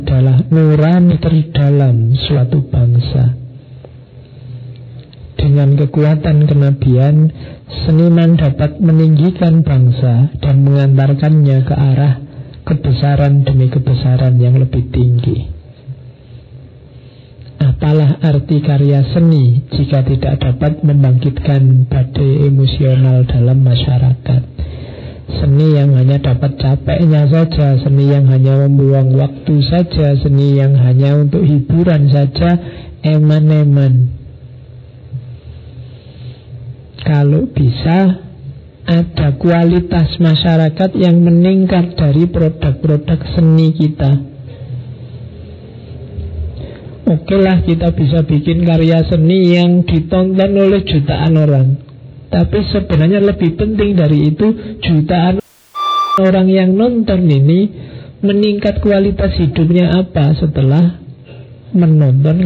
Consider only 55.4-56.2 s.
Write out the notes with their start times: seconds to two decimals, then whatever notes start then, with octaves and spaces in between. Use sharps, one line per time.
55.77 D6